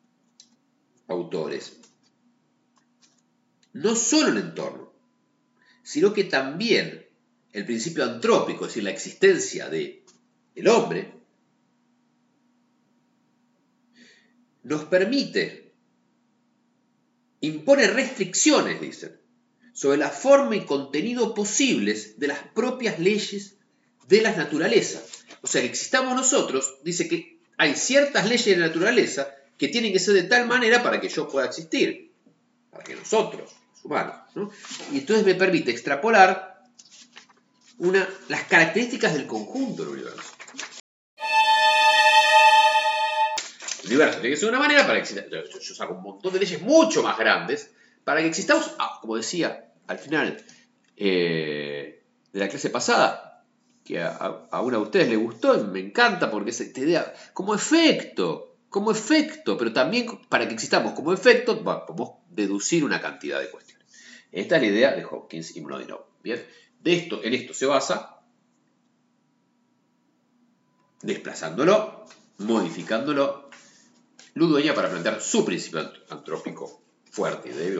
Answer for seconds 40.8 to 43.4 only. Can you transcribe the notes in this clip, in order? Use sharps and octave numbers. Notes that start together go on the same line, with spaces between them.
D#5 A5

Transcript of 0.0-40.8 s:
autores. No solo el entorno, sino que también el principio antrópico, es decir, la existencia del el hombre, nos permite, impone restricciones, dicen, sobre la forma y contenido posibles de las propias leyes de la naturaleza. O sea, que existamos nosotros, dice que hay ciertas leyes de la naturaleza que tienen que ser de tal manera para que yo pueda existir, para que nosotros, los humanos, ¿no? y entonces me permite extrapolar una, las características del conjunto del universo.